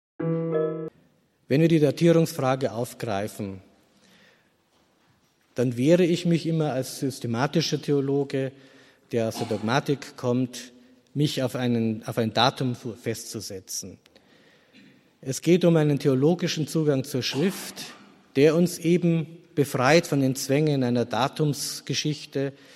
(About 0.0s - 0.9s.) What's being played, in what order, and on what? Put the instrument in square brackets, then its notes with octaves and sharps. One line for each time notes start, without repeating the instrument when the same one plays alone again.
[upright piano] E3 [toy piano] D4
[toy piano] F#4 A#4 D#5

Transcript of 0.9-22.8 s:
wenn wir die Datierungsfrage aufgreifen, dann wehre ich mich immer als systematischer Theologe, der aus der Dogmatik kommt, mich auf, einen, auf ein Datum festzusetzen. Es geht um einen theologischen Zugang zur Schrift, der uns eben befreit von den Zwängen einer Datumsgeschichte,